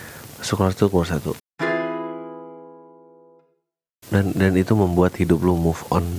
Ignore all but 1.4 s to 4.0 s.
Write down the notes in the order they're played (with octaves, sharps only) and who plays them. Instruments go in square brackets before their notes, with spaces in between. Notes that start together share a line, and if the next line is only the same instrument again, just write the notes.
[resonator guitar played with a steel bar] E3 C4 E4 F4 G#4 B4